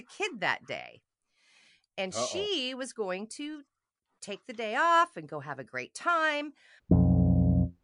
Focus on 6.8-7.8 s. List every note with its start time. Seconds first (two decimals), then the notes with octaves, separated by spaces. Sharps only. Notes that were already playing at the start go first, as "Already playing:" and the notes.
6.91 B1 F2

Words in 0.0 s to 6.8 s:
kid that day, and Uh-oh. she was going to take the day off and go have a great time,